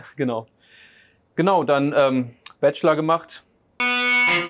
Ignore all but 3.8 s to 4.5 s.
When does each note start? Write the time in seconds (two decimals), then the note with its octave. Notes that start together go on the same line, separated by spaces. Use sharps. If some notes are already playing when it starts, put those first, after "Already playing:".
Already playing: B3
4.27 F3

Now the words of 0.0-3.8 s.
genau. Genau, dann ähm, Bachelor gemacht,